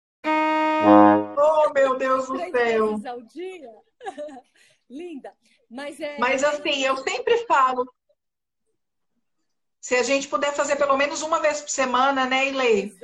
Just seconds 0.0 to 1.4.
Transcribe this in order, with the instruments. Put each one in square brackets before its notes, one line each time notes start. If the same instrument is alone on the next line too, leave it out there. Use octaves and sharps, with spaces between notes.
[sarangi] D#4
[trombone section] G#2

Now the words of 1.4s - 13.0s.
Oh, meu Deus do céu! Ao dia. Linda. Mas, é... Mas assim, eu sempre falo. Se a gente puder fazer pelo menos uma vez por semana, né, Ilê?